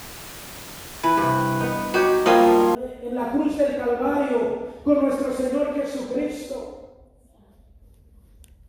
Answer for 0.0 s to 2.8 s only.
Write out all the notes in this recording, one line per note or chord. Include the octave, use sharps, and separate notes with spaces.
E3 B4
G2 C3
B3 D#4
F#3 D#4 F#4 G4
F3 G3 A#3 D#4 F4 B4 C#5 D#5